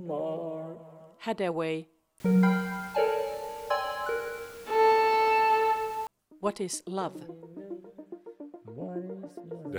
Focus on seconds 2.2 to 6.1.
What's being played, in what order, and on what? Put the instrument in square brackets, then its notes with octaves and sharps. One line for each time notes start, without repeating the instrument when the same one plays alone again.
[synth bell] F#3 A#4
G5 B5 F6 G6 C7
A4 A#4 C#5 D5 G#5 A5
D5 G5 G#5 C6 E6 G#6
A#4 F#6
[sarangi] A4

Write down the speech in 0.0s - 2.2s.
more. Hadaway,